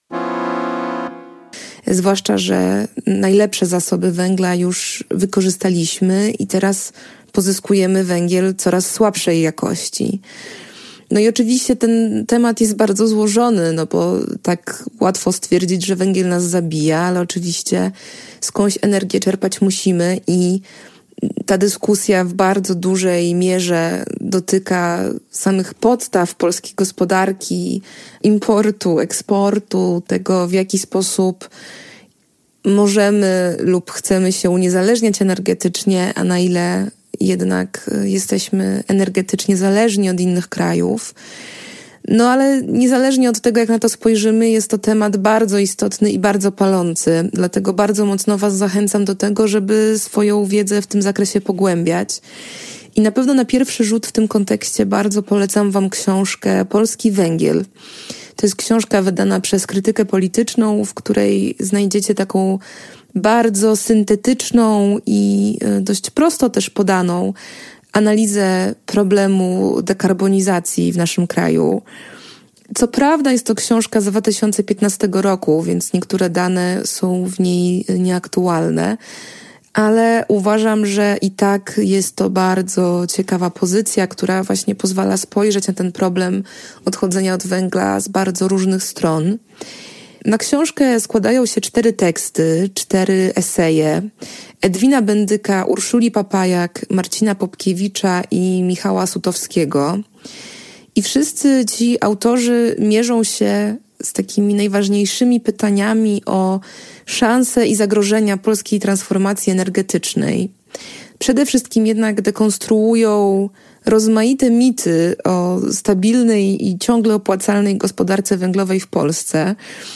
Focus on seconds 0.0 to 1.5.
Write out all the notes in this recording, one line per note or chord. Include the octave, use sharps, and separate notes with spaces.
F3 B3 C#4 E4 F4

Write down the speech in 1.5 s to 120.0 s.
zwłaszcza, że najlepsze zasoby węgla już wykorzystaliśmy i teraz pozyskujemy węgiel coraz słabszej jakości. No i oczywiście ten temat jest bardzo złożony, no bo tak łatwo stwierdzić, że węgiel nas zabija, ale oczywiście skądś energię czerpać musimy i ta dyskusja w bardzo dużej mierze dotyka samych podstaw polskiej gospodarki, importu, eksportu, tego w jaki sposób możemy lub chcemy się uniezależniać energetycznie, a na ile jednak jesteśmy energetycznie zależni od innych krajów. No ale niezależnie od tego, jak na to spojrzymy, jest to temat bardzo istotny i bardzo palący. Dlatego bardzo mocno Was zachęcam do tego, żeby swoją wiedzę w tym zakresie pogłębiać. I na pewno na pierwszy rzut w tym kontekście bardzo polecam Wam książkę Polski Węgiel. To jest książka wydana przez krytykę polityczną, w której znajdziecie taką bardzo syntetyczną i e, dość prosto też podaną analizę problemu dekarbonizacji w naszym kraju. Co prawda jest to książka z 2015 roku, więc niektóre dane są w niej nieaktualne, ale uważam, że i tak jest to bardzo ciekawa pozycja, która właśnie pozwala spojrzeć na ten problem odchodzenia od węgla z bardzo różnych stron. Na książkę składają się cztery teksty, cztery eseje. Edwina Bendyka, Urszuli Papajak, Marcina Popkiewicza i Michała Sutowskiego. I wszyscy ci autorzy mierzą się z takimi najważniejszymi pytaniami o szanse i zagrożenia polskiej transformacji energetycznej. Przede wszystkim jednak dekonstruują rozmaite mity o stabilnej i ciągle opłacalnej gospodarce węglowej w Polsce.